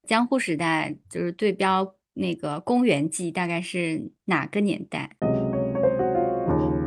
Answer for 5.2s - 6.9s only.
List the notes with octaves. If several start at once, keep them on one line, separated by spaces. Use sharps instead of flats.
C#2 C3 F#3 D#5
C#5
C#5
C5
F#4
F4
D#2 C#3 F3